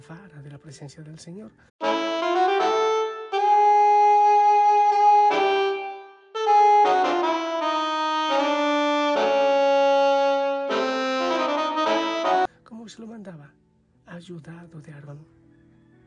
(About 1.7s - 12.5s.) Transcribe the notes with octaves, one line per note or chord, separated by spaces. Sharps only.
A3 C#4 E4
F4
F#4
G4
E4 F#4 A4
G4
G#4
G#4
D4 E4 G4
A4
G#4
C#4 D#4 F#4
C4 D4 F4
E4
D#4
C#4
D4
F#3 A3 C#4
G3 A3 C4
F4
E4
D#4
D4
D#4
D#4
A3 C#4 E4
C#4 D#4 F#4